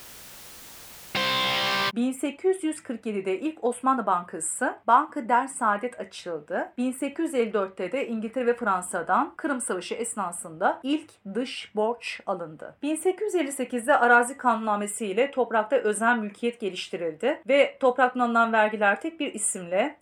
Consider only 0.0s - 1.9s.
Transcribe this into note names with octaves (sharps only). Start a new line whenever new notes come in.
G3 C5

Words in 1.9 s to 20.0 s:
1847'de ilk Osmanlı Bankası Banka Der Saadet açıldı. 1854'te de İngiltere ve Fransa'dan Kırım Savaşı esnasında ilk dış borç alındı. 1858'de arazi kanunnamesi ile toprakta özel mülkiyet geliştirildi ve topraktan alınan vergiler tek bir isimle